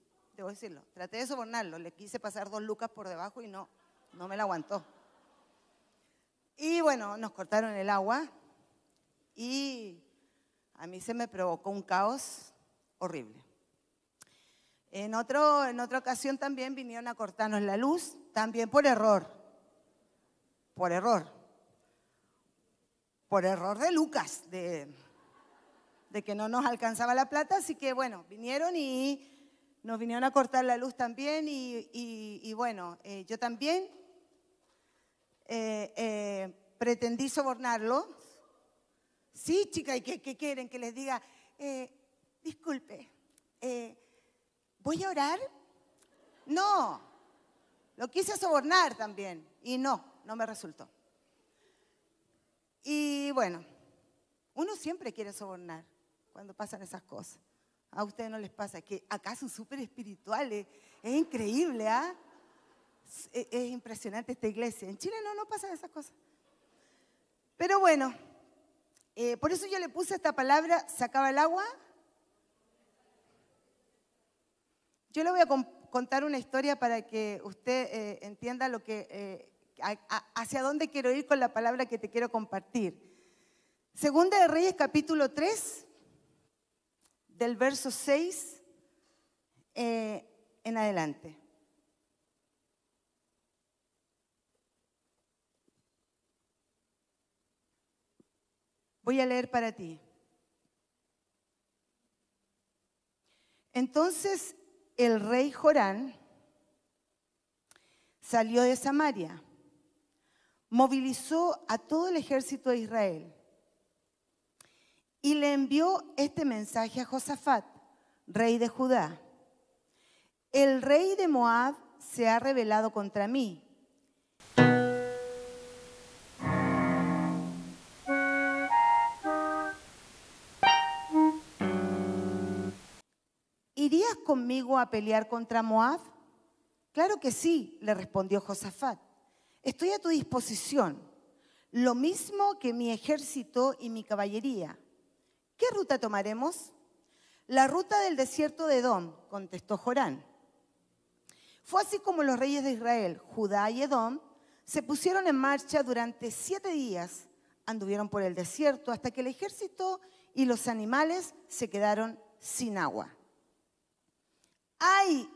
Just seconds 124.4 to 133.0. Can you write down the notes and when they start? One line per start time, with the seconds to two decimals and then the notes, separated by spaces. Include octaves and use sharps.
124.58 B2 D#3 B3
126.41 F#2 C3 D#3 F3
128.07 C#4 F#5
128.70 F5 G#5 A#5
129.23 D#4 G4
130.63 G5 A#5
131.12 D#4
131.61 G2 F#3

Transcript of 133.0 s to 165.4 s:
¿Irías conmigo a pelear contra Moab? Claro que sí, le respondió Josafat. Estoy a tu disposición, lo mismo que mi ejército y mi caballería. ¿Qué ruta tomaremos? La ruta del desierto de Edom, contestó Jorán. Fue así como los reyes de Israel, Judá y Edom, se pusieron en marcha durante siete días, anduvieron por el desierto hasta que el ejército y los animales se quedaron sin agua. ¡Ay!